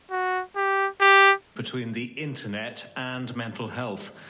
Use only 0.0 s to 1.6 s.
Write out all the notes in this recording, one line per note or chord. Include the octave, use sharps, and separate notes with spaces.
F#4
G4
G4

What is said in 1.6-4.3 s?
between the internet and mental health.